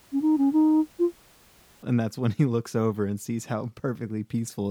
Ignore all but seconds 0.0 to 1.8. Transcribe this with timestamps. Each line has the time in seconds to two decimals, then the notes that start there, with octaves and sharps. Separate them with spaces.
0.12 C#4
0.22 D#4
0.38 C#4
0.53 D#4
0.99 F4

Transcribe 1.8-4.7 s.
and that's when he looks over and sees how perfectly peaceful